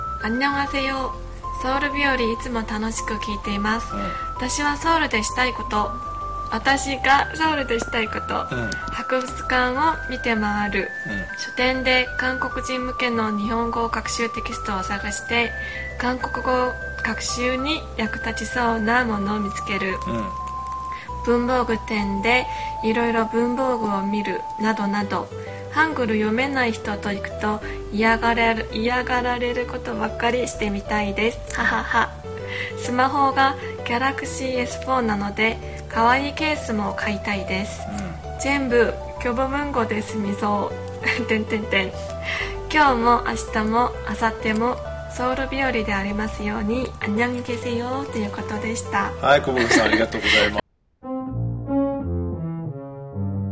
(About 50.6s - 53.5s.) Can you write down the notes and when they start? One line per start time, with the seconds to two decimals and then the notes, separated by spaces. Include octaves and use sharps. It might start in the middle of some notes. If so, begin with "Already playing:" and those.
51.03 C4
51.33 A#1
51.68 C#4
52.04 F2
52.36 E3
52.70 C#3
53.12 G2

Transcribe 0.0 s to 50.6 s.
안녕하세요 ソウル日和いつも楽しく聞いていますうん私はソウルでしたいこと私がソウルでしたいこと、うん博物館を見て回る、うん書店で韓国人向けの日本語学習テキストを探して韓国語学習に役立ちそうなものを見つけるうん文房具店でいろいろ文房具を見るなどなどハングル読めない人と行くと嫌がられる嫌がられることばっかりしてみたいです。ははは スマホが Galaxy S4 なので 可愛いケースも買いたいです。全部虚母文語で済みそう。てんてんてん。今日も明日も明後日もソウル日和でありますようにあンニャンゲせよということでした。はい小堀さんありがとうございます。